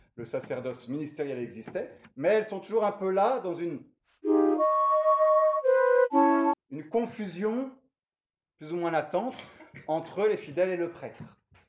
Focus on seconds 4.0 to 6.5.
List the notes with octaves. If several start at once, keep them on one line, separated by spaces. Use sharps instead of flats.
D#4 F4 G4 G#4
D#5 C#6
B4 C5
C#4 E4 A5